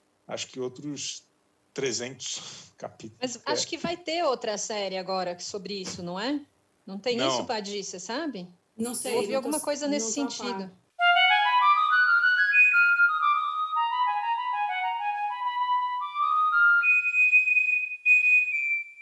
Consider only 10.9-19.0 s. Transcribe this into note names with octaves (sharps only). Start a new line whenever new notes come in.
F5
F#5
G#5
B5
D6
D#6
F#6
F6
F#6
G#6
D#7
F6
F6
D#6
D6
D#6
A#5
B5
G#5
A#5
B5
G#5
F#5
A#5
G#5
G#5
B5
B5
B5
B5
D6
D#6
F6
D#7
D#7
D#7
D7